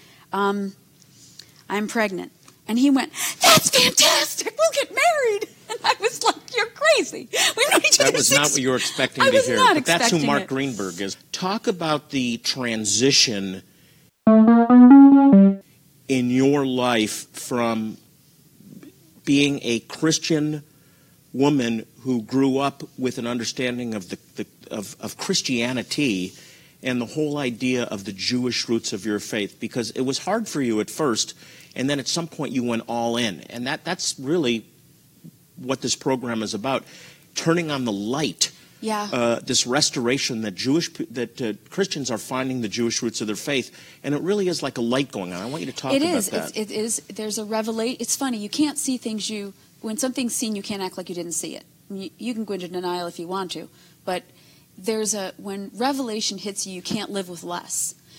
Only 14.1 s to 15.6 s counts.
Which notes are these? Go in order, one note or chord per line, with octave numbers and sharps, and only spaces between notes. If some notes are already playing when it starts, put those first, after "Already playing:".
A3
A#3
B3
C#4
C#4
G3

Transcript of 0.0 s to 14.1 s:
um, "I'm pregnant," and he went, "That's fantastic. We'll get married." And I was like, "You're crazy. We've known each That was not what you were expecting I to was hear. not but that's who Mark it. Greenberg is. Talk about the transition